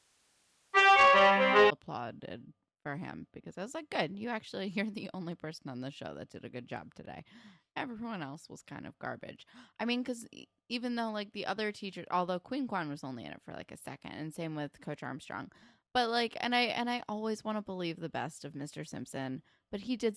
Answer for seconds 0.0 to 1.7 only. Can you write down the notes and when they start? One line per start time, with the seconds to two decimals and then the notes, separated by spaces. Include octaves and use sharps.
0.75 G4
0.96 C#5
1.13 G3
1.39 C4
1.53 G#3